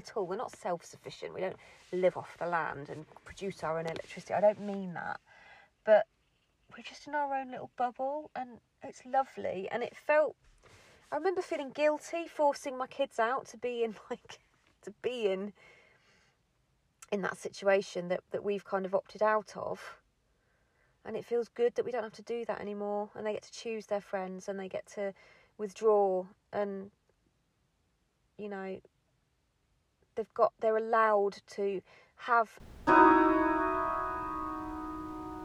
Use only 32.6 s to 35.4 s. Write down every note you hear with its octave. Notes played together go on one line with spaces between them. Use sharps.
D#4 E4 F#4 D#5